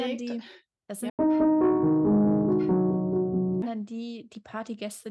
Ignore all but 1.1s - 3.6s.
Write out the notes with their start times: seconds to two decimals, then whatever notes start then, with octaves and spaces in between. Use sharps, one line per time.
1.19 D#4
1.40 D#4
1.61 F#4
1.83 D#3
2.04 G#3
2.26 D#3
2.47 F#4
2.69 F#3
2.91 F#4
3.13 F#4
3.33 F#3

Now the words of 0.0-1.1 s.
dann die, das sind